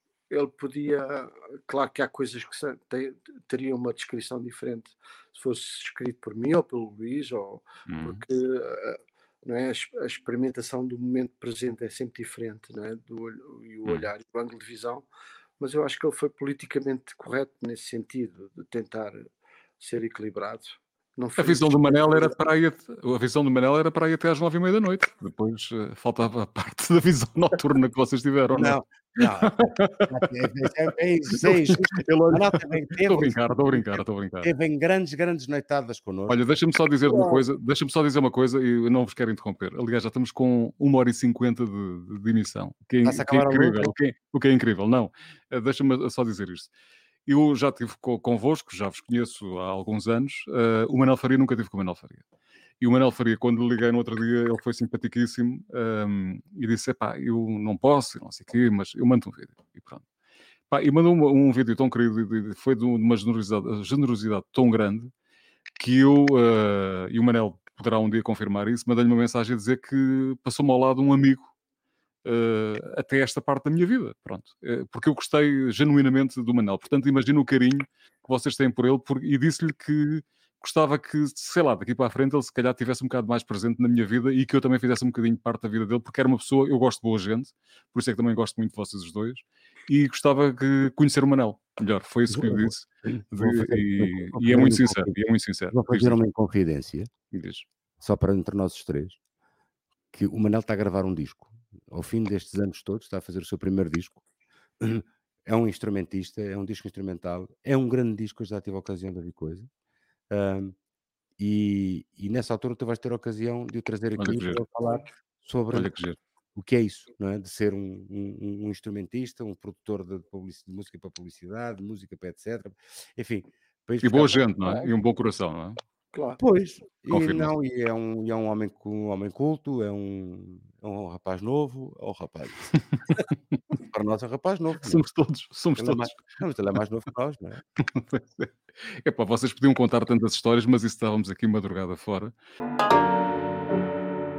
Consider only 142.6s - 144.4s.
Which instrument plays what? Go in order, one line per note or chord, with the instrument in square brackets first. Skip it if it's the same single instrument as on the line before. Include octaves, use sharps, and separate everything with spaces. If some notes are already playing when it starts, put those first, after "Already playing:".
Already playing: [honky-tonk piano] D#2 D3 B3 F4
[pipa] G#3
[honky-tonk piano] F#2 D3 F#3 D4 [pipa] A#3
[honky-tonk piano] F#2 D3 F#3 D4